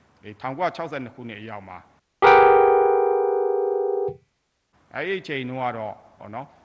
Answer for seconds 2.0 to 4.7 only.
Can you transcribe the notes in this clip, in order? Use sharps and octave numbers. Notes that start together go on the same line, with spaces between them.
G4 G#4 A#4 B4 F#5 G5